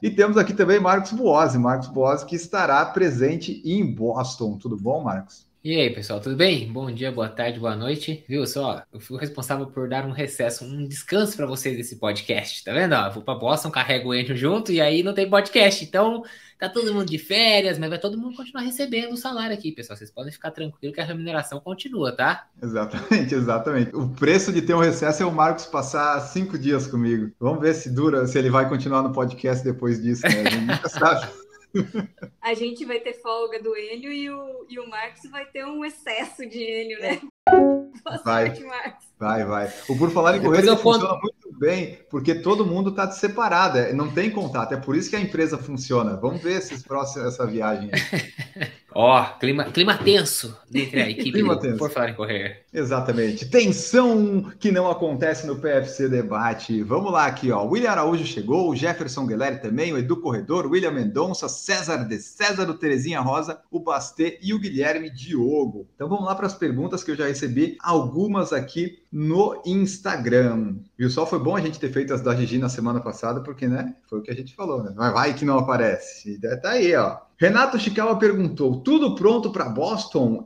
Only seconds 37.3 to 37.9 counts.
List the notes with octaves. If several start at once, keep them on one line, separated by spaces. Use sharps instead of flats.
F#5
F#4
C#4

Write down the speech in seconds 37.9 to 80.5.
Boa vai, sorte, Marcos. Vai, vai. O Por Falar em Correr funciona muito bem, porque todo mundo está separado, é, não tem contato. É por isso que a empresa funciona. Vamos ver esses próximos, essa viagem aí. Ó, oh, clima, clima tenso entre a equipe clima tenso. Por Falar em Correr. Exatamente. Tensão que não acontece no PFC Debate. Vamos lá aqui, ó. William Araújo chegou, o Jefferson Guilherme também, o Edu Corredor, William Mendonça, César de César, o Terezinha Rosa, o Bastê e o Guilherme Diogo. Então vamos lá para as perguntas que eu já recebi, algumas aqui no Instagram. Viu só? Foi bom a gente ter feito as da Gigi na semana passada, porque, né? Foi o que a gente falou, né? Vai, vai que não aparece. Tá aí, ó. Renato Chicawa perguntou: tudo pronto para Boston?